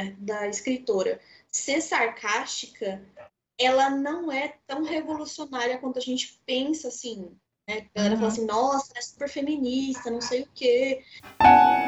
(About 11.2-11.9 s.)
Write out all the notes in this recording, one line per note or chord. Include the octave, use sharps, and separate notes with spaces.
A5
F#5 G#5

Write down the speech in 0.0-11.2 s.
da escritora ser sarcástica, ela não é tão revolucionária quanto a gente pensa, assim. Né? A galera Uhum. fala assim, nossa, ela é super feminista, não sei o quê.